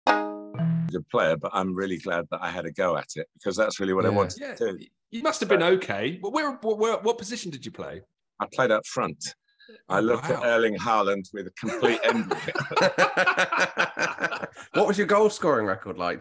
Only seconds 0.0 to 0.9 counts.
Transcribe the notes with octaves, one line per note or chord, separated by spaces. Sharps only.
G#3 D#4 G#4
B2 E3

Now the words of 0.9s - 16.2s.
good player. But I'm really glad that I had a go at it because that's really what yeah. I wanted yeah. to do. You must have been okay. Where, where, where, what position did you play? I played up front. I looked wow. at Erling Haaland with a complete envy. what was your goal scoring record like?